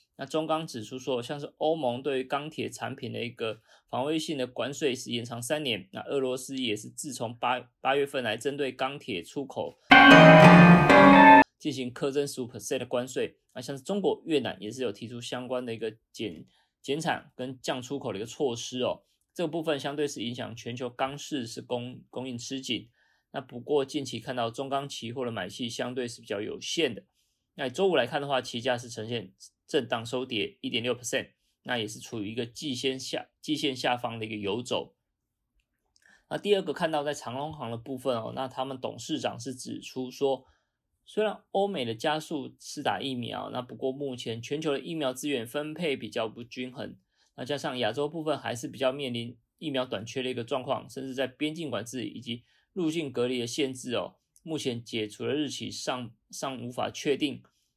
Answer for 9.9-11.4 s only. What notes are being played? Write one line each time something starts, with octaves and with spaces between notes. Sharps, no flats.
C#4 C5 F#5 G5
D3 E3 D#5
D2 F3 G#5
G3 C#4 C5 D5
D#4 A5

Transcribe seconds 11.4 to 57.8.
进行苛征十五 percent 的关税。那像是中国、越南也是有提出相关的一个减减产跟降出口的一个措施哦，这个部分相对是影响全球钢市是供供应吃紧。那不过近期看到中钢期货的买气相对是比较有限的。那周五来看的话，期价是呈现 震荡收跌一点六 percent，那也是处于一个季线下季线下方的一个游走。那第二个看到在长隆行的部分哦，那他们董事长是指出说，虽然欧美的加速施打疫苗，那不过目前全球的疫苗资源分配比较不均衡，那加上亚洲部分还是比较面临疫苗短缺的一个状况，甚至在边境管制以及入境隔离的限制哦，目前解除的日期尚尚无法确定。